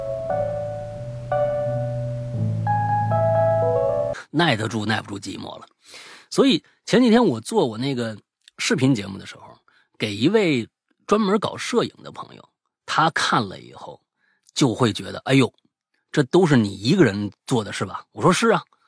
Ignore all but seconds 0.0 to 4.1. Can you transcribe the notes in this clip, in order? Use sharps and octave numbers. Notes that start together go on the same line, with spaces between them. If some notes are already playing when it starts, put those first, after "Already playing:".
Already playing: B2 C#5 E5
A2 E3 D5 F#5
B2
D5 F#5
B2
A2 E3
G#5
G#5
A2 E3
E5 G#5
E5 G#5
B4
B2
C#5
D5